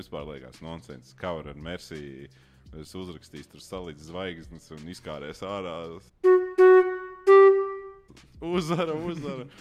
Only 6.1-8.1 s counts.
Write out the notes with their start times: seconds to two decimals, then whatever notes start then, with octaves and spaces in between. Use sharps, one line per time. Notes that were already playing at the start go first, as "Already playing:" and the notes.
6.24 F#4
6.58 F#4
7.27 G4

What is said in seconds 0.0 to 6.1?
vispār liekas nonsens. Kā var ar Mersi Es uzrakstīju, tur salīdzinu zvaigznes un izkārēs ārā.